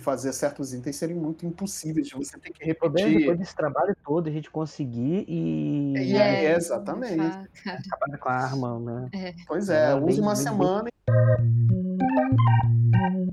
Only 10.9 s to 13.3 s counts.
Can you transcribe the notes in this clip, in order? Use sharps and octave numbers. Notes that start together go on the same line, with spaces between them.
A#2 C5 D#5
A#2
F#3
C4 G5
A5
D#5 G5
A#2
C6
G5 A#5
A#2
F#3 G5 A#5